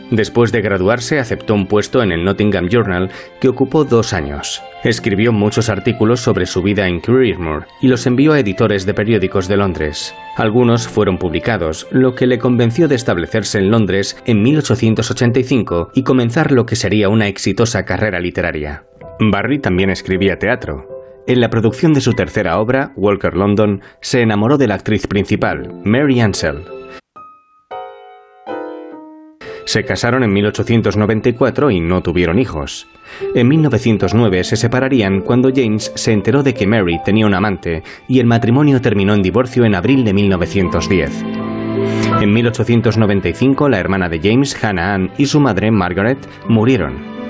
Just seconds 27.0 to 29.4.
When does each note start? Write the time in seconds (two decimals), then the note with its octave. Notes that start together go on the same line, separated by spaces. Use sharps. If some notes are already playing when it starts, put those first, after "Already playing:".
27.16 D#6
27.71 G#4 A#4 C5 F#5 D#6
28.47 D#4 F4 A4 B4 C5 G5
28.92 D#4